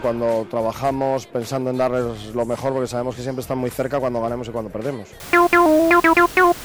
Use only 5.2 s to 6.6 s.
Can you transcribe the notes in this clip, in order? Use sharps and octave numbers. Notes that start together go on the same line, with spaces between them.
F4
F4
D#4
E4
F4
E4
F4
F#4
F4